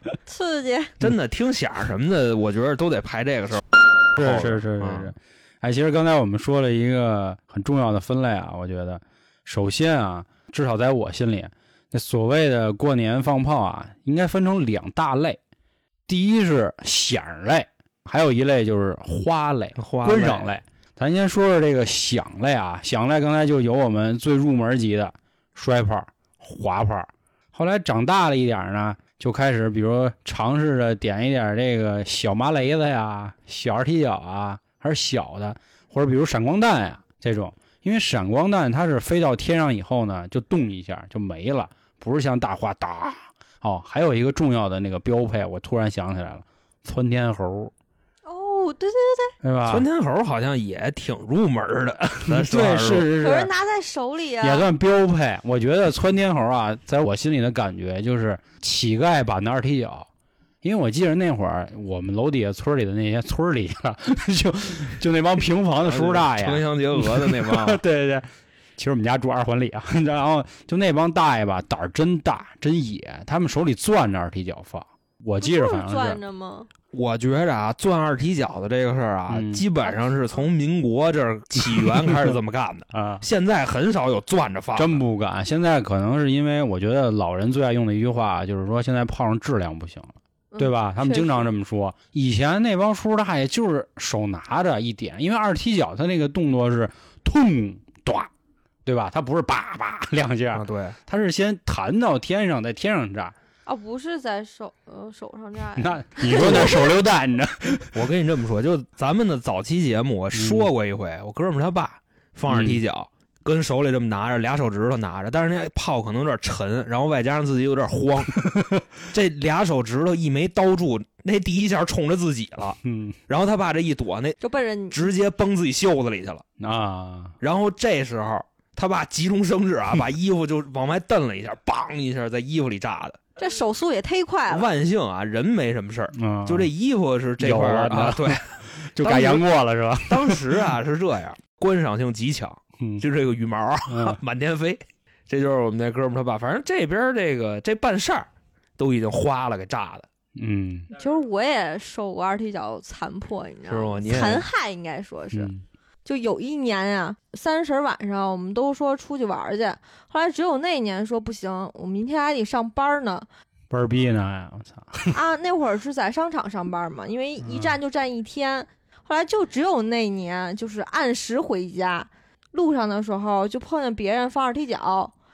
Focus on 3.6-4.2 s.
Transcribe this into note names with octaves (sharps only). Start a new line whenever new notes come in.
F6